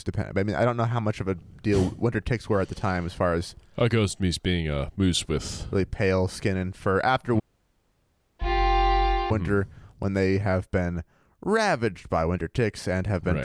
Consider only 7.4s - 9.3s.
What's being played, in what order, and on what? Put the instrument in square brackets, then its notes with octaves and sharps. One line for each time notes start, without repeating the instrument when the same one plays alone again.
[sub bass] F#1 [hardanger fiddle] F4 G4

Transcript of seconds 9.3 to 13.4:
winter, when they have been ravaged by winter ticks and have been Right.